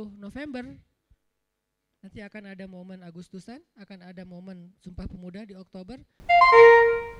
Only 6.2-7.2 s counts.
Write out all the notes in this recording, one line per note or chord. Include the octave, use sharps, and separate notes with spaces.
F5
C6
A#4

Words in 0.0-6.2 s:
November nanti akan ada momen Agustusan, akan ada momen Sumpah Pemuda di Oktober,